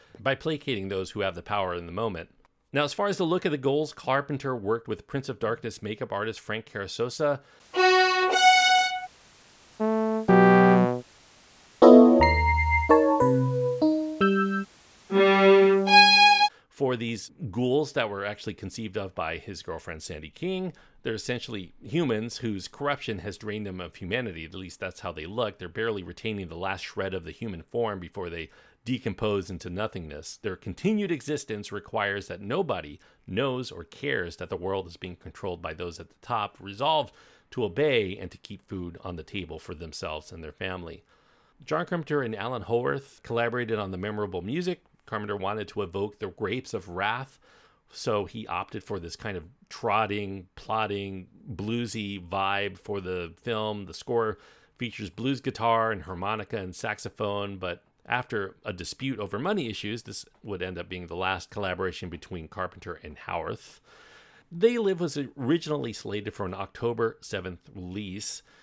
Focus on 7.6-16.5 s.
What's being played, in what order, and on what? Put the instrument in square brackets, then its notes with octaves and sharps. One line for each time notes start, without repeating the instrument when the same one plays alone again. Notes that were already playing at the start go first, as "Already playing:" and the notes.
[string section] F#4
F#5
[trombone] A3
[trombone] B2 [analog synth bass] F#3 [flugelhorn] G4
[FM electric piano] B3 E4 F4 A4 C#5 D#5
D#2 A#5 C7
D#4 A#4 C#5 A5
C3 B4
D#4
G3 E6 G6
[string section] G3
G#5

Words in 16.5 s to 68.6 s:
for these ghouls that were actually conceived of by his girlfriend Sandy King. They're essentially humans whose corruption has drained them of humanity. At least that's how they look. They're barely retaining the last shred of the human form before they decompose into nothingness. Their continued existence requires that nobody knows or cares that the world is being controlled by those at the top, resolved to obey and to keep food on the table for themselves and their family. John Carpenter and Alan Howarth collaborated on the memorable music. Carpenter wanted to evoke the grapes of wrath, so he opted for this kind of trotting, plodding, bluesy vibe for the film. The score features blues guitar and harmonica and saxophone, but after a dispute over money issues, this would end up being the last collaboration between Carpenter and Howarth. They Live was originally slated for an October 7th release.